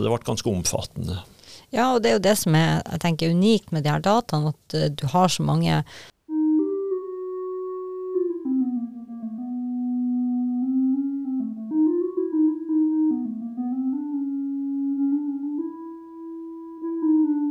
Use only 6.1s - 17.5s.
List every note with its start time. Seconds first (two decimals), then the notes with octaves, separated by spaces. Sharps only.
6.28 D#4
6.59 G4
6.91 F#4
8.15 F4
8.30 E4
8.45 C4
8.61 B3
8.77 A#3
8.92 A#3
9.07 A#3
9.22 A3
9.38 B3
10.62 C4
10.94 C#4
11.25 C4
11.40 A3
11.56 A3
11.71 D#4
11.87 F4
12.01 F#4
12.17 E4
12.33 D#4
12.48 E4
12.69 D#4
12.89 D#4
13.11 B3
13.25 A3
13.41 A#3
13.57 B3
13.72 C4
13.93 D4
14.13 C#4
14.97 C#4
15.12 D4
15.27 C#4
15.43 D4
15.58 E4
16.82 E4
17.02 D#4
17.24 D4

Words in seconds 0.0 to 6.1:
det ble ganske omfattende. Ja, og det er jo det som er jeg tenker, unikt med de her dataene, at eh, du har så mange